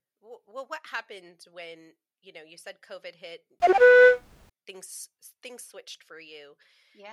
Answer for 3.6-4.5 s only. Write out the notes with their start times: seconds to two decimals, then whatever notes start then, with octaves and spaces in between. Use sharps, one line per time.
3.62 F5
3.68 F#4
3.74 G5
3.79 B4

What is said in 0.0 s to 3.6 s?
Well, what happened when you know you said COVID hit?